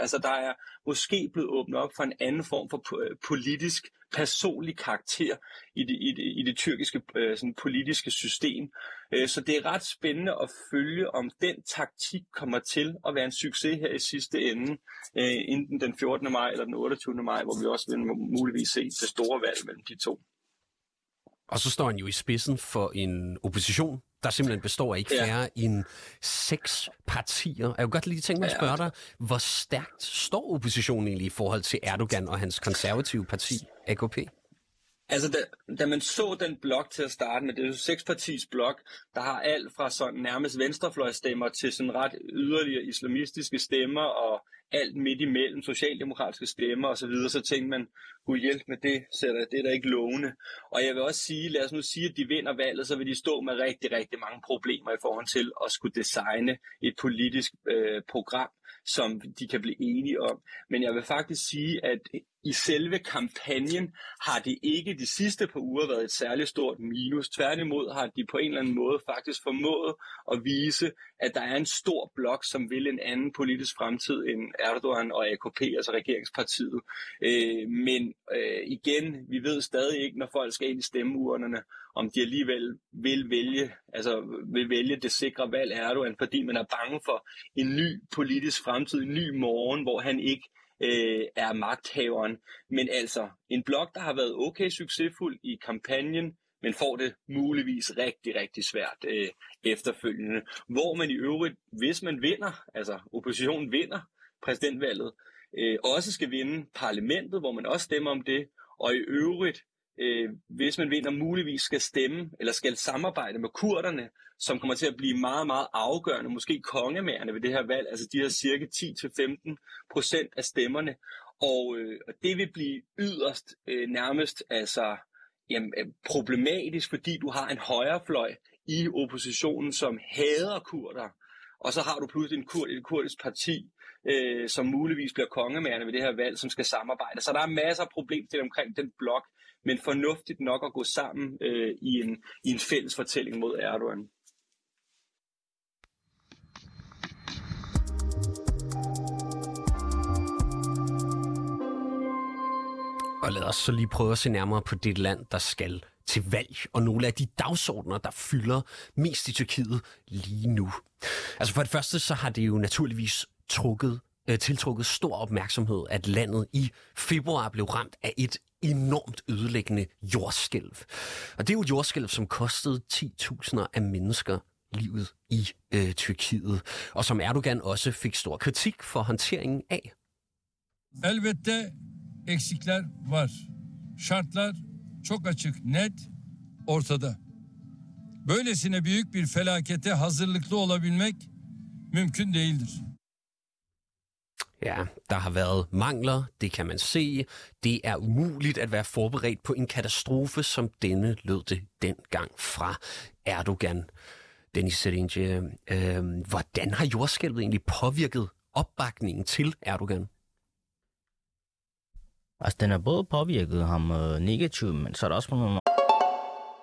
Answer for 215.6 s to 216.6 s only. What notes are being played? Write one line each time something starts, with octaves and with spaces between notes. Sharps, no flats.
F5
C#5
A5
F#5